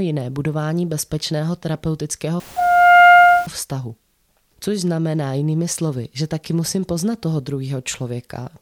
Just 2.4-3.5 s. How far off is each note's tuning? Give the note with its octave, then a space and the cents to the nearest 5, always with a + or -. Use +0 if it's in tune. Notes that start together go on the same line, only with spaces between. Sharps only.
F5 +20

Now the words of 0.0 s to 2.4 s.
jiné budování bezpečného terapeutického